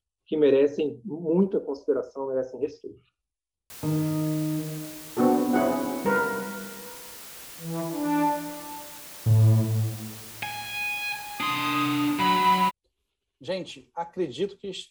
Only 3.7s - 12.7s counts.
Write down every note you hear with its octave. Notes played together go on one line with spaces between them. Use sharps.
D#3
B3 C4 D4 F#4 A4
C4 C#4 E4 G#4 F#5
G3 A#4 B4
E3
D4
A2
G#5
D4 C6 D#6
F#3 B5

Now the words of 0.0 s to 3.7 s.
que merecem muita consideração, merecem respeito.